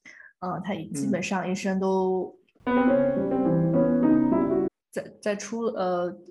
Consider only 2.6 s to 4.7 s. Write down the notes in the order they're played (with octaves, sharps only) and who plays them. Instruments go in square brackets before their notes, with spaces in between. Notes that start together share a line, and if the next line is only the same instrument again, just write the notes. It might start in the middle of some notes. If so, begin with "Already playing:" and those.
[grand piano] B3
C4
[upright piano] C#3 [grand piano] C#4
[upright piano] G3
[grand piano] C4
[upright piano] E3
[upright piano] B3 [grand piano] C#4
[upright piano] C#3 [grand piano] D#4
[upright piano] G3 [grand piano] E4
[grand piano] F#4